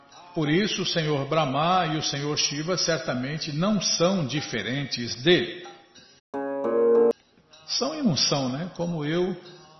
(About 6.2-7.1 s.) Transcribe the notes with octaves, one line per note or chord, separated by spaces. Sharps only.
C#3
A#2
D3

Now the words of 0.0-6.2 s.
por isso o Senhor Brahma e o Senhor Shiva certamente não são diferentes dele.